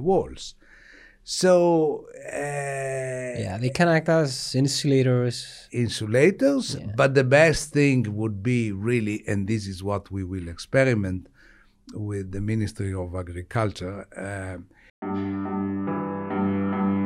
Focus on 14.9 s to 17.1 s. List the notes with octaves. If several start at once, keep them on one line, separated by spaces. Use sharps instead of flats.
G2
G2
E3
G2
G2